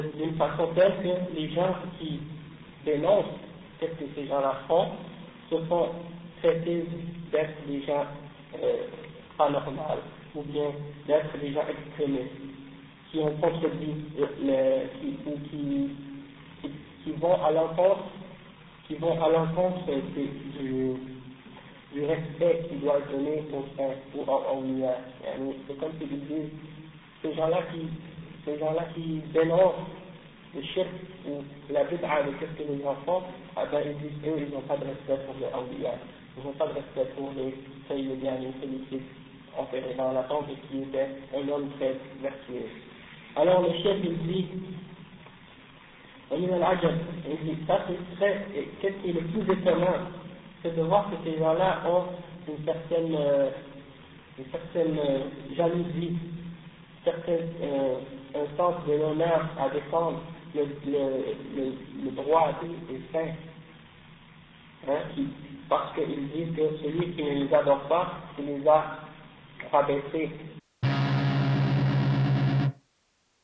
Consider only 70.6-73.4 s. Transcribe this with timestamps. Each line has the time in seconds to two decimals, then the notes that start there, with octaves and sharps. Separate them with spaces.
70.83 C2 C#3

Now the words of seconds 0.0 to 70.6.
d'une façon telle que les gens qui dénoncent ce que ces gens-là font se font traiter d'être des gens euh, anormaux ou bien d'être des gens extrémistes qui ont contredit le, qui, ou qui, qui, vont à l'encontre qui vont à l'encontre du, du respect qu'il doit donner au saint ou au C'est comme s'ils disent ces gens-là qui ces gens-là qui dénoncent le shirk ou la bid'a de ce que les gens font, ah ben ils disent eux ils n'ont pas de respect pour les awliya, ils n'ont pas de respect pour les sayyidiyans, les félicite enterrés dans la tombe et qui était un homme très vertueux. Alors le chef il dit, il dit ça c'est très, qu'est-ce qui est le plus étonnant, c'est de voir que ces gens-là ont une certaine, euh, une certaine euh, jalousie, certain, euh, un sens de l'honneur à défendre le, le, le, droit des saints. Hein, parce qu'ils disent que celui qui ne les adore pas, il les a rabaissés,